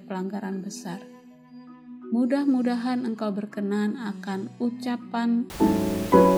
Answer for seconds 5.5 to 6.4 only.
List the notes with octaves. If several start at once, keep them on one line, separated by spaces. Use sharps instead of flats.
G#2 F#3 C#4 E4 A4 A5
F#3 C#4 E4 B4 B5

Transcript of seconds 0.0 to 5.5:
pelanggaran besar. Mudah-mudahan engkau berkenan akan ucapan